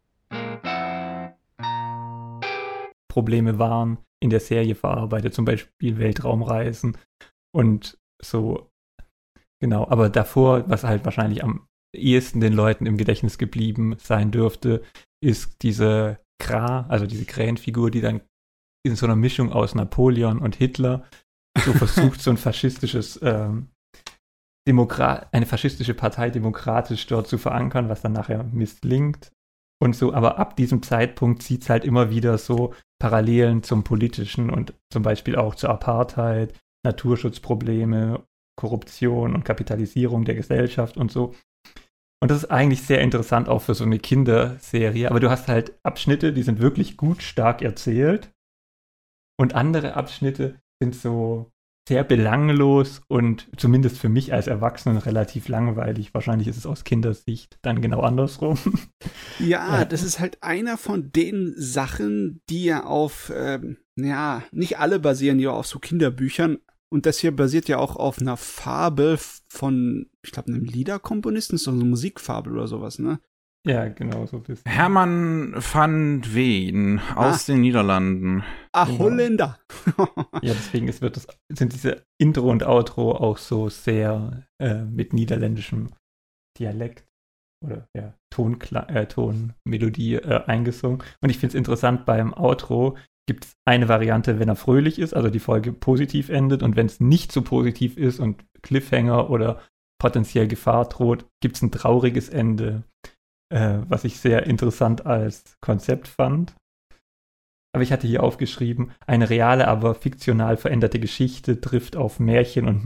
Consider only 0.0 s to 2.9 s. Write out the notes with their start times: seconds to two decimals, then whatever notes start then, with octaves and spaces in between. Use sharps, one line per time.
0.31 A#2 G#3 A#3
0.64 F2 C4 E4 F#5
1.59 A#2 A#5
2.42 G4 G#4 B4 G5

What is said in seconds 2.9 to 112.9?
Probleme waren, in der Serie verarbeitet, zum Beispiel Weltraumreisen und so. Genau, aber davor, was halt wahrscheinlich am ehesten den Leuten im Gedächtnis geblieben sein dürfte, ist diese Kra, also diese Krähenfigur, die dann in so einer Mischung aus Napoleon und Hitler so versucht, so ein faschistisches, ähm, Demokrat, eine faschistische Partei demokratisch dort zu verankern, was dann nachher misslingt. Und so, aber ab diesem Zeitpunkt zieht es halt immer wieder so Parallelen zum Politischen und zum Beispiel auch zur Apartheid, Naturschutzprobleme, Korruption und Kapitalisierung der Gesellschaft und so. Und das ist eigentlich sehr interessant auch für so eine Kinderserie. Aber du hast halt Abschnitte, die sind wirklich gut, stark erzählt. Und andere Abschnitte sind so sehr belanglos und zumindest für mich als Erwachsenen relativ langweilig. Wahrscheinlich ist es aus Kindersicht dann genau andersrum. Ja, ja. das ist halt einer von den Sachen, die ja auf, ähm, ja, nicht alle basieren ja auf so Kinderbüchern. Und das hier basiert ja auch auf einer Fabel von, ich glaube, einem Liederkomponisten, so eine Musikfabel oder sowas, ne? Ja, genau, so bisschen. Hermann van Ween aus ah. den Niederlanden. Ach, genau. Holländer. ja, deswegen ist, wird das, sind diese Intro und Outro auch so sehr äh, mit niederländischem Dialekt oder ja, Tonkla äh, Tonmelodie äh, eingesungen. Und ich finde es interessant, beim Outro gibt es eine Variante, wenn er fröhlich ist, also die Folge positiv endet. Und wenn es nicht so positiv ist und Cliffhanger oder potenziell Gefahr droht, gibt es ein trauriges Ende äh, was ich sehr interessant als Konzept fand. Aber ich hatte hier aufgeschrieben, eine reale, aber fiktional veränderte Geschichte trifft auf Märchen und